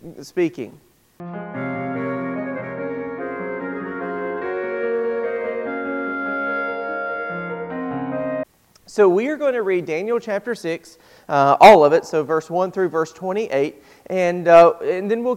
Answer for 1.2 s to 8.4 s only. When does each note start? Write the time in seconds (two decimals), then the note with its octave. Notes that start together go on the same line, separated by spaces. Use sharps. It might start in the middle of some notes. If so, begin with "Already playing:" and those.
Already playing: F3
1.33 G#3
1.54 C3 C#5 F5
1.75 C3
1.95 C3 A#4 C#5
2.16 F3
2.36 G#3 D#5
2.45 C#5
2.53 C5
2.57 C3 A#4 C#5
2.77 C#4 A#4 C#5
2.98 C#4
3.18 F4 G#4 C5
3.39 F#3
3.60 C#4 A#4
3.72 G#4
3.80 F#3 F#4 A#4
4.00 F4 G#4 C5
4.21 F4
4.35 C5
4.41 F#4 A#4 C#5
4.62 A#3
4.83 A#3
5.03 A#3
5.24 A#3 C5 D#5
5.44 A#3
5.65 C#4 C#5 F5
5.85 C#4
6.06 G#3
6.26 G#3
6.47 A#4
6.68 A#4
6.88 D#4
7.09 A#4
7.29 F3
7.49 A#4
7.70 C4 D#5 F#5
7.91 C#3
8.11 C4 C5 D#5